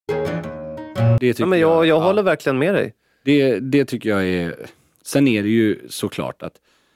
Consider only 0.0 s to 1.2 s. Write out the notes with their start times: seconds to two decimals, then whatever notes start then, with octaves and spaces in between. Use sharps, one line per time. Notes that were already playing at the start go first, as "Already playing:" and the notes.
0.09 D#2 D#3 G#4
0.25 F2 E3 D4
0.43 D#2
0.77 D#4
0.95 F#2 A#2 F#3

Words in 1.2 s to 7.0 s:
Det tycker ja, men jag, jag jag- ja. håller verkligen med dig. Det, det tycker jag är... Sen är det ju såklart att